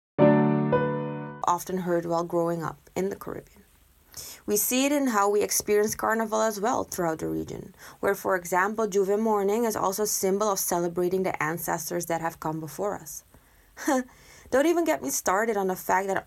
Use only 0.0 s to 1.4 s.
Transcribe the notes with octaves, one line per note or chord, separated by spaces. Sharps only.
D3 F#3 A3 D4 D5
B4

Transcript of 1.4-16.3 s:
often heard while growing up in the Caribbean. We see it in how we experience Carnival as well throughout the region, where, for example, J'ouvert morning is also a symbol of celebrating the ancestors that have come before us. Don't even get me started on the fact that